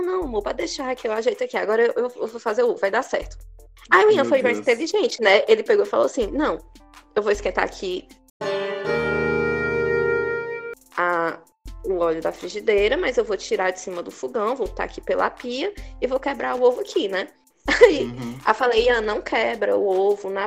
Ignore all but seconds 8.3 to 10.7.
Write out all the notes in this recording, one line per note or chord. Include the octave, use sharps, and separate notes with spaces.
G3 G#3 D5
D#2 B2 G#3 G#4 A#4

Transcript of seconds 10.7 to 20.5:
a, o óleo da frigideira, mas eu vou tirar de cima do fogão, vou botar aqui pela pia e vou quebrar o ovo aqui, né? Aí Uhum. Eu falei, Ian, não quebra o ovo na